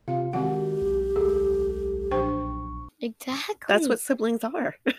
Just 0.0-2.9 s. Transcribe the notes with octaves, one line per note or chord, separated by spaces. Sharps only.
C3 F4 F5
D#3 G#3 C4 F#4 G4 F#5
B1
D2 G#3 G#4 A4
A#1 D4 C5 G5 C#6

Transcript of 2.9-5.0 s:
Exactly. That's what siblings are.